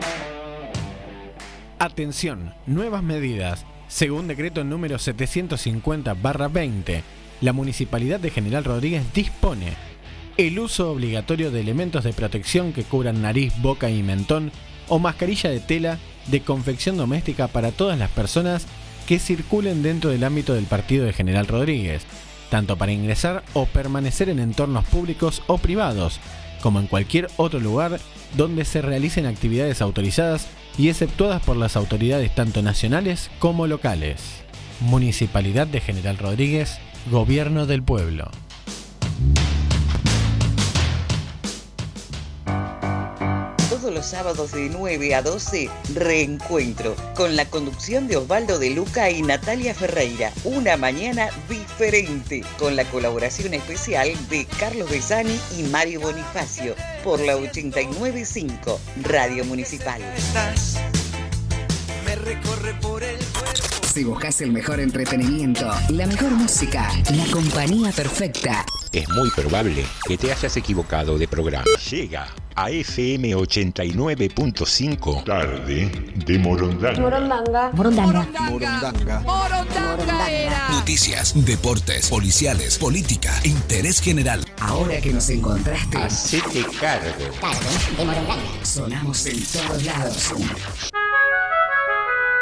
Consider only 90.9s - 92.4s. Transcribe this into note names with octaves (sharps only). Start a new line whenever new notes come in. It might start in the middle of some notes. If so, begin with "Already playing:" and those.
G#4
C#5
F#5
E5
C#5
G#4
B4